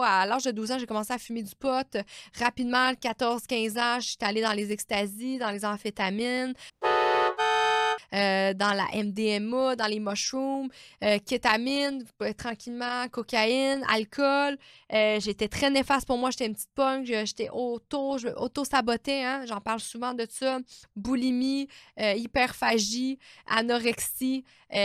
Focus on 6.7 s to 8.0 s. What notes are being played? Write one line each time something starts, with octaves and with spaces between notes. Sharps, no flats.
F#4 G#4 A4 B4 C#5 D#5
A4 F#5 D#6 G6